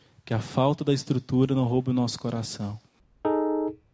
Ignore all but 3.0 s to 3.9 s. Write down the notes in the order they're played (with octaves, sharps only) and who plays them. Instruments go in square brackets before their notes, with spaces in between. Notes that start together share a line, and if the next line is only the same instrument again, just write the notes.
[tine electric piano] D#4 G#4 A4